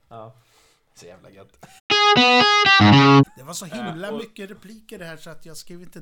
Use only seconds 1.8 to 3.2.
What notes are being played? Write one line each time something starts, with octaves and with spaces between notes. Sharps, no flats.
G#4
B3
G#4
G4
G#2
C#3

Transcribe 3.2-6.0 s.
Det var så himla uh, och, mycket repliker det här så att jag skrev inte